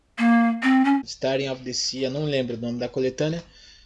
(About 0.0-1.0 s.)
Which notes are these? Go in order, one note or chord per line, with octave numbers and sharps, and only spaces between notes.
A#3
C4
C#4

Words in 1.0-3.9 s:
Starting of the Sea, não lembro o nome da coletânea.